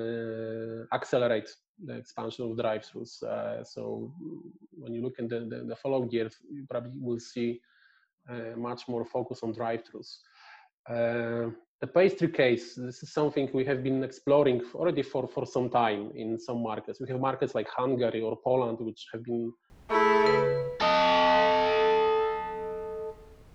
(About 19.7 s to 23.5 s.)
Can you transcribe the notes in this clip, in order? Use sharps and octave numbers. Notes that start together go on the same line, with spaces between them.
A3 E4 G#4
C#3 B4
A4 D#5